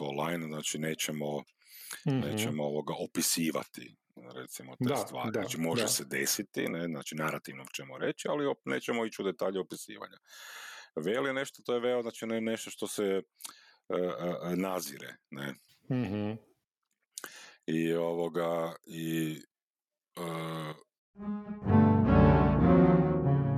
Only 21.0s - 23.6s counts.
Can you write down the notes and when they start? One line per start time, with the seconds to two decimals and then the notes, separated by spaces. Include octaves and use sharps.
21.20 G#3
21.64 G2 B2 D3 A3
22.05 C2 F#2 D3 G3 A3 C#4
22.59 D#2 D#3 F3 F#3 C4
23.22 A2 C#3